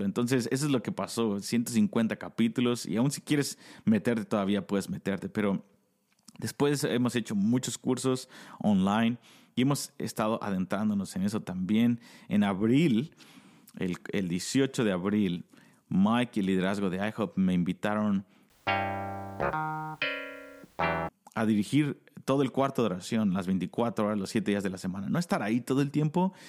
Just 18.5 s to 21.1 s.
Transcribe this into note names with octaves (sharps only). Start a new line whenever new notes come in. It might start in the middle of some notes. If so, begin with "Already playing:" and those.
G2 G3 E4 C#5 D#5 F5
C#2 F3 F#3
D#3
C#4 B4 C5 D5 D#5
E2 E3 F#3 D4 G4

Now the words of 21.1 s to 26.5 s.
a dirigir todo el cuarto de oración, las 24 horas, los 7 días de la semana. No estar ahí todo el tiempo,